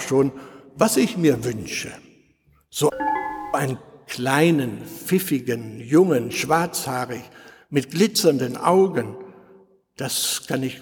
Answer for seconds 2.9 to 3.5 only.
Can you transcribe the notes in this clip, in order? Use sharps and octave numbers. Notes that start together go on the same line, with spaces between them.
C5
D#4
G#5
F#4